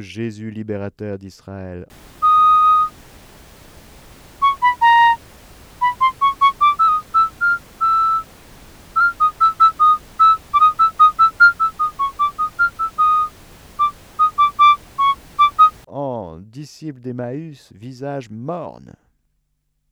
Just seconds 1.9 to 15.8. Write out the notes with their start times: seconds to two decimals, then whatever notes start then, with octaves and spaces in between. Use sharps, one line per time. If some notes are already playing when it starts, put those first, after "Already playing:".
2.23 D#6
4.42 C#6
4.62 B5
4.82 A#5
5.81 B5
6.01 C6
6.21 C#6
6.41 C#6
6.61 D6
6.79 E6
6.88 D#6
7.14 E6
7.41 F6
7.81 E6
8.96 E6
9.01 F6
9.20 D#6
9.41 E6
9.60 E6
9.80 D#6
10.20 E6
10.54 D6
10.60 D#6
10.79 E6
11.00 D#6
11.19 E6
11.40 F6
11.60 E6
11.80 D#6
11.99 C#6
12.19 D6
12.39 D#6
12.59 F6
12.79 E6
12.99 D#6
13.79 D6
14.19 D#6
14.38 D6
14.59 D6
14.99 C#6
15.39 D6
15.59 D#6